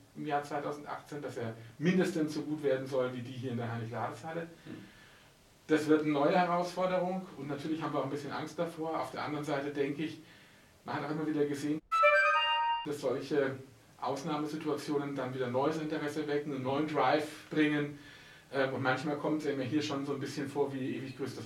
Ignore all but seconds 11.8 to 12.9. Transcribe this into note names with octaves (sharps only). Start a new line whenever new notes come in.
E6
D5
G6
D#6
A#5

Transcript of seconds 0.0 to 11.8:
im Jahr 2018, dass er mindestens so gut werden soll wie die hier in der Heinrich-Lades-Halle. Das wird eine neue Herausforderung und natürlich haben wir auch ein bisschen Angst davor. Auf der anderen Seite denke ich, man hat auch immer wieder gesehen,